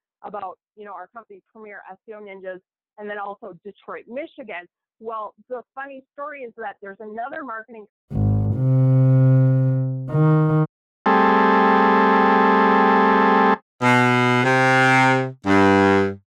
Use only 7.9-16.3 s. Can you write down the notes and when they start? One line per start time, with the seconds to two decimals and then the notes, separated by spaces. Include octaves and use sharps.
8.13 G#1
8.56 C3
10.10 D#3
11.06 G3 A3 C4 G#4 A4
13.82 B2
14.43 C3
15.46 G2